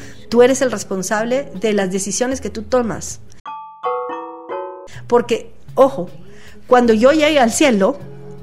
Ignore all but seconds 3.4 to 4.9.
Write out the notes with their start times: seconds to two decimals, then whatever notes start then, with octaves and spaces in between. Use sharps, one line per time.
3.46 A5 D6
3.83 A#4 B4 F#5 A5 C#6 D#6
4.09 E4 A#5 D6
4.49 F4 F#4 A#4 C#5 A5